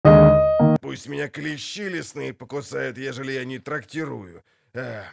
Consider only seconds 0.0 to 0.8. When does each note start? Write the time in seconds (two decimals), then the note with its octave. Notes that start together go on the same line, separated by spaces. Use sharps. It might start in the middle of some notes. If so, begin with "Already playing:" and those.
0.05 D#2 D3 G#3 D#5
0.59 D#3 A#3